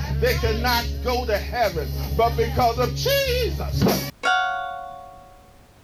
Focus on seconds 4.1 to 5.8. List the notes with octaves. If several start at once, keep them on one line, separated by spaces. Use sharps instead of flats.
C#5 F5 F#5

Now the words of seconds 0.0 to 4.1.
They could not go to heaven. But because of Jesus,